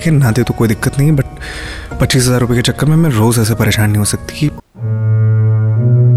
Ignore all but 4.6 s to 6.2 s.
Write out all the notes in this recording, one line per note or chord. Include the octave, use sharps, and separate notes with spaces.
A2
B2